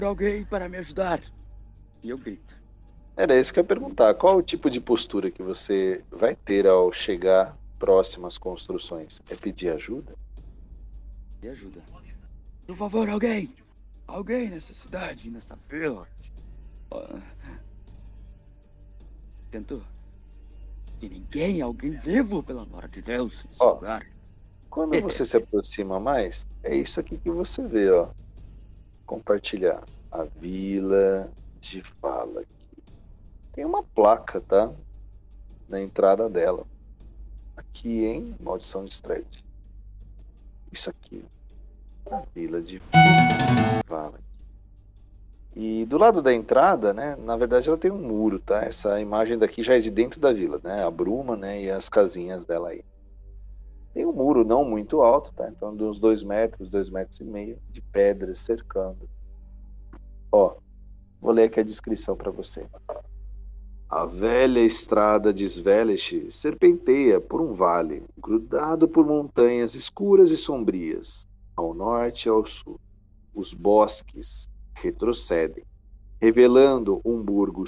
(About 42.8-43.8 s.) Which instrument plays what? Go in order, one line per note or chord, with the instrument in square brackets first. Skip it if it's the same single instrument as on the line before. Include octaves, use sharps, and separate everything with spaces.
[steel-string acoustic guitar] E3 [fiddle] F#5
[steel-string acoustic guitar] F#3
B2
A2
C3
B2
A2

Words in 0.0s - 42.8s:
alguém para me ajudar. E eu grito. Era isso que eu ia perguntar. Qual o tipo de postura que você vai ter ao chegar próximo às construções? É pedir ajuda? E ajuda. Por favor, alguém! Alguém nessa cidade, nessa vila. Ó. Tentou. E ninguém, alguém vivo, pelo amor de Deus, nesse Ó. lugar. Quando você se aproxima mais, é isso aqui que você vê, ó. Compartilhar. A vila de fala aqui. Tem uma placa, tá? Na entrada dela. Aqui em Maldição de Stred. Isso aqui. A vila de